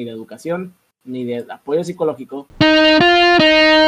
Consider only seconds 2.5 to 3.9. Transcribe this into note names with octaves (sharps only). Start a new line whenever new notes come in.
D#4
F4
D#4